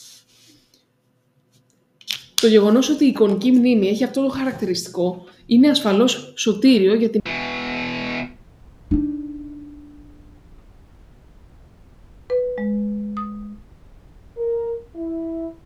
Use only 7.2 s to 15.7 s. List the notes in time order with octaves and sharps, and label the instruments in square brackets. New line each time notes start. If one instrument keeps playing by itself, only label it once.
[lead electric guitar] B2 E3
[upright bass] D4 D#4
[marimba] B4
G#3
D#6
[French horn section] A#4
E4